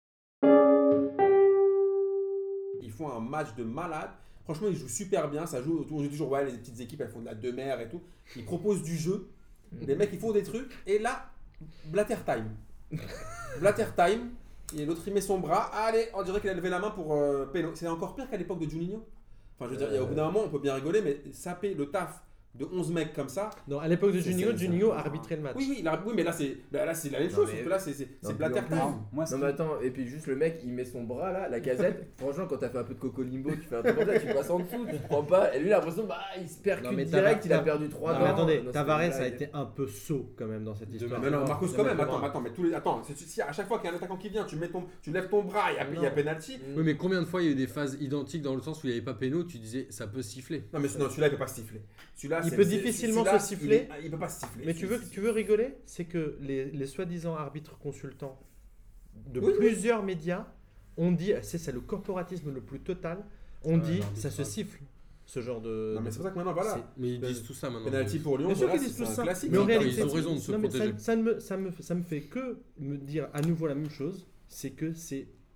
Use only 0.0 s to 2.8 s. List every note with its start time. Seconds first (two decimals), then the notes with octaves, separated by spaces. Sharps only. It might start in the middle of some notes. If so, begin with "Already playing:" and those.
0.43 C#4 G#4 D5
1.19 G4